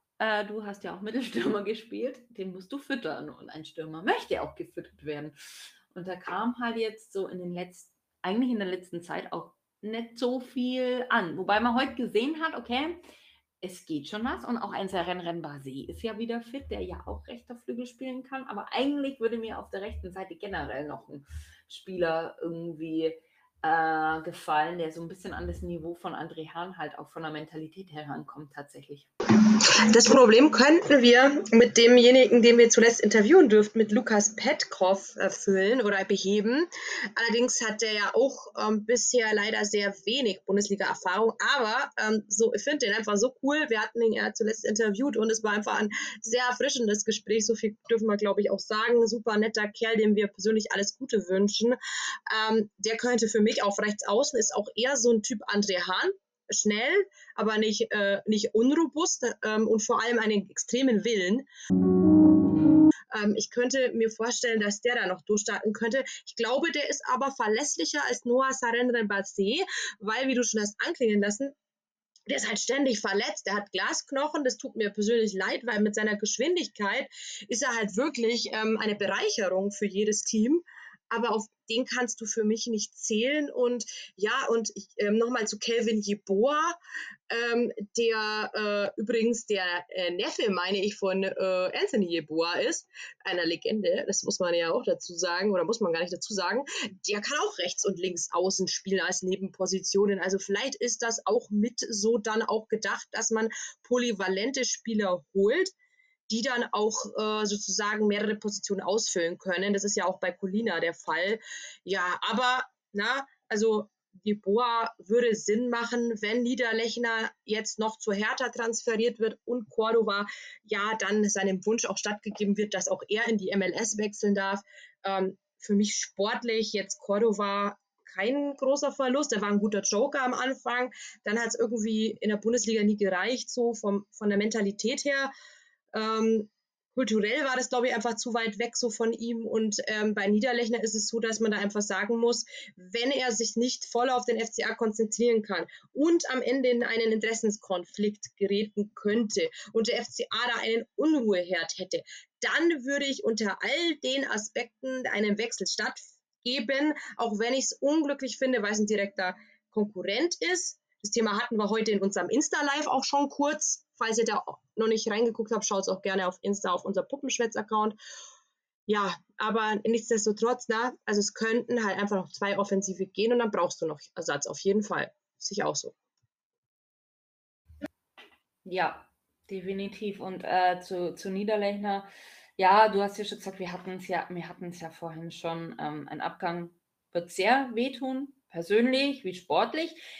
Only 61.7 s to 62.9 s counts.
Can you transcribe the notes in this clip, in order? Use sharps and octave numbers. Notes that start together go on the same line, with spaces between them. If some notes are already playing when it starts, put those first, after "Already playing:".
Already playing: G#2 F#3 C#4
F#4
G#2 D#4
C#4
D#3 D#4
C#4